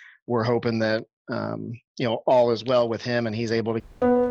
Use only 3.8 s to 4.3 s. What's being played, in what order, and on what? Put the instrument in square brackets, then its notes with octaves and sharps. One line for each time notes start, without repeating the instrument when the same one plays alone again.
[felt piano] B3